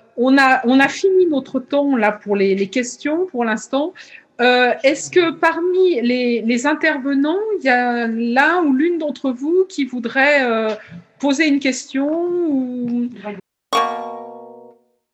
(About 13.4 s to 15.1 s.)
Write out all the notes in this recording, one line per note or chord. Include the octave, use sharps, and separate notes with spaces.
B2 A#3 C#6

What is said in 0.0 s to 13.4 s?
on, a, on a fini notre temps là pour les, les questions pour l'instant. Euh, Est-ce que parmi les, les, intervenants, il y a l'un ou l'une d'entre vous qui voudrait euh, poser une question ou,